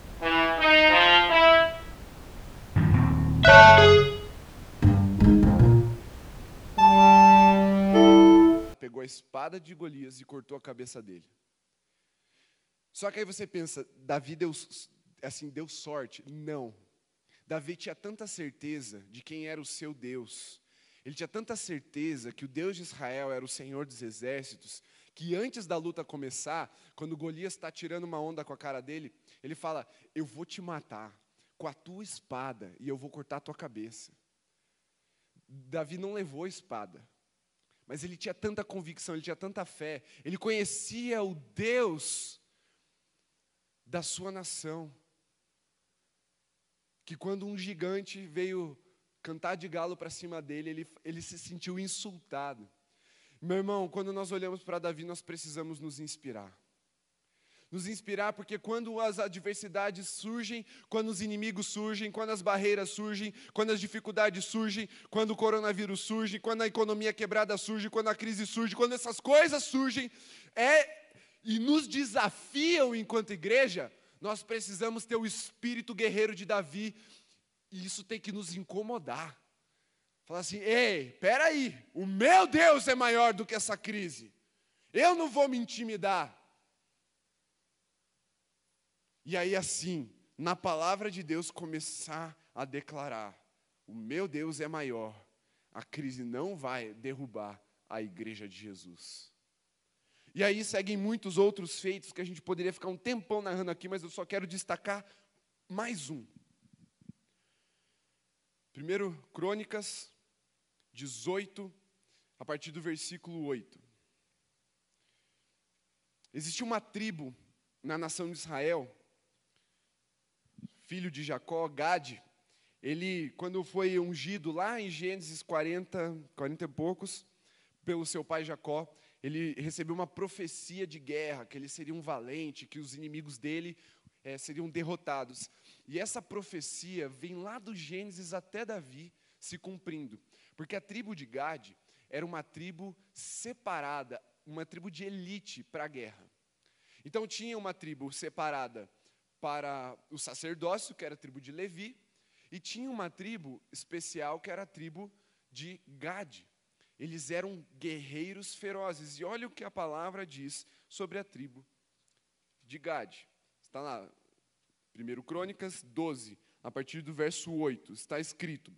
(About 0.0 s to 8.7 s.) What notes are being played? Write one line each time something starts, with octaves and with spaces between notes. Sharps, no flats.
E3
D#4
F3
E4
G2 D#3 F3
D#1 D#2 C4
F#1 C#5 E5 A5 F#6
G#4
G2
G#3 D#4
F2
A#2
G3 A5
E4 A4